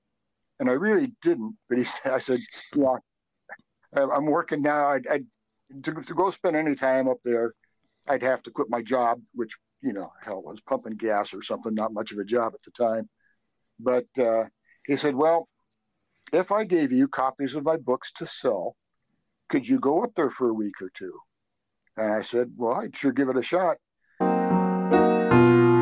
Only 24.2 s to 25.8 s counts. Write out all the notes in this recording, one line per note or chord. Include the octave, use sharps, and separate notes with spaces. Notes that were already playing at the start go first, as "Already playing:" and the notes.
Already playing: F#3 A#3 C4 D#4 F#4
F#3
A#3 D#4 F#4
B2 F4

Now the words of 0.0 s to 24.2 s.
And I really didn't. But he said, I said, yeah, I'm working now. I'd, I'd to, to go spend any time up there, I'd have to quit my job, which, you know, hell was pumping gas or something, not much of a job at the time. But, uh, he said, Well, if I gave you copies of my books to sell, could you go up there for a week or two? And I said, Well, I'd sure give it a shot.